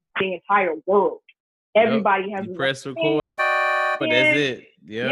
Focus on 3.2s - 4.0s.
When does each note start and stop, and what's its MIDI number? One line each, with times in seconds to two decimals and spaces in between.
3.39 3.95 66
3.39 3.95 74
3.39 3.95 75
3.39 3.95 79